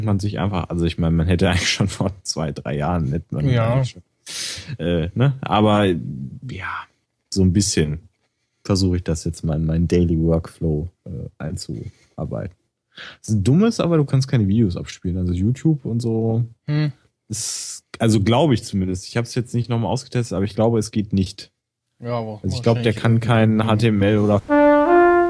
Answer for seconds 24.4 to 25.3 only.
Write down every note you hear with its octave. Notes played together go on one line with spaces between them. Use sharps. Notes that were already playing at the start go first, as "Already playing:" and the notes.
D4
F4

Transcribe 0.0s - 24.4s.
man sich einfach, also ich meine, man hätte eigentlich schon vor zwei, drei Jahren nicht man Ja. schon, äh, ne? Aber ja, so ein bisschen versuche ich das jetzt mal in meinen Daily Workflow äh, einzuarbeiten. Das ist dumm ist, aber du kannst keine Videos abspielen. Also YouTube und so Hm. ist, also glaube ich zumindest. Ich habe es jetzt nicht nochmal ausgetestet, aber ich glaube, es geht nicht. Ja, aber Also ich glaube, der kann kein HTML oder